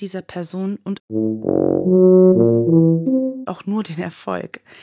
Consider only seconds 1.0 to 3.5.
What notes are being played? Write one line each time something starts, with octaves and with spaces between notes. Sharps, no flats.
A2
F#1
F#3
A#2
E3
C4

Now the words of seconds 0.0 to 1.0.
dieser Person und